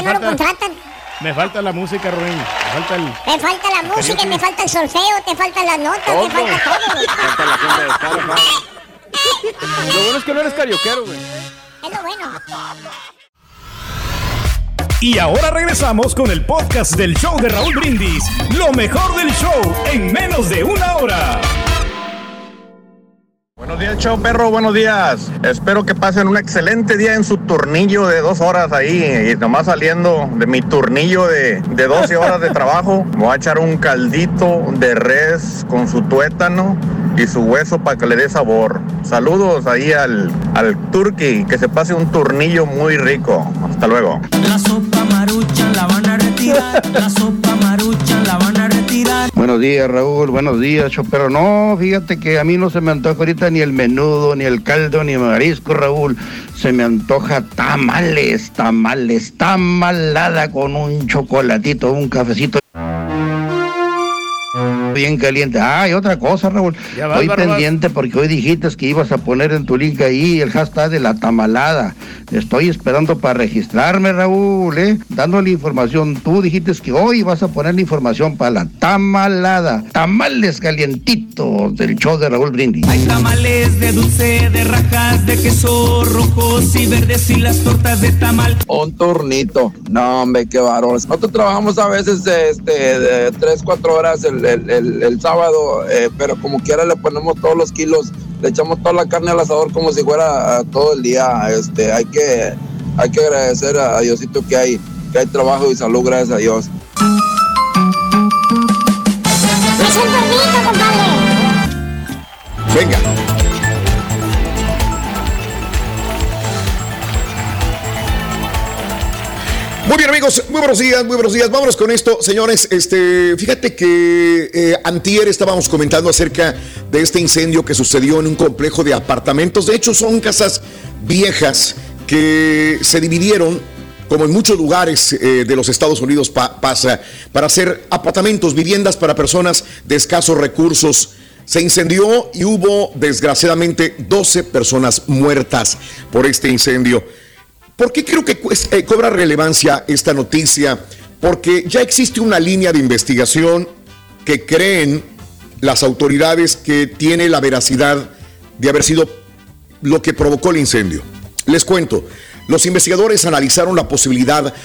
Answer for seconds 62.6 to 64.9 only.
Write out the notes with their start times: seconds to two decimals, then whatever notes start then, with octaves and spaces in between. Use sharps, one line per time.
62.74 E2
63.07 D#3
63.47 F4
63.95 D6
64.53 B2